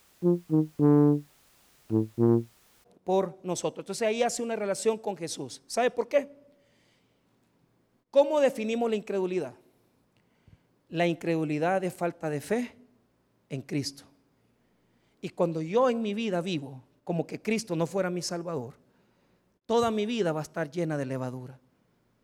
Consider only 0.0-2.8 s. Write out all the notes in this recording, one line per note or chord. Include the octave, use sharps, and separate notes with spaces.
F3
D#3
D3
A2
A#2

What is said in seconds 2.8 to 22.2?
por nosotros. Entonces ahí hace una relación con Jesús. ¿Sabe por qué? ¿Cómo definimos la incredulidad? La incredulidad es falta de fe en Cristo. Y cuando yo en mi vida vivo como que Cristo no fuera mi Salvador, toda mi vida va a estar llena de levadura.